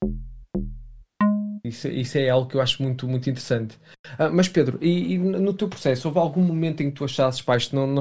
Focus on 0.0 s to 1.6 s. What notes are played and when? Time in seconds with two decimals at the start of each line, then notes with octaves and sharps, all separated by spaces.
0.02 E1
0.55 D#1
1.21 G#3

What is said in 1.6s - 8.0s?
Isso, isso, é algo que eu acho muito, muito interessante. Uh, mas Pedro, e, e, no teu processo, houve algum momento em que tu achasses, pá, isto não, não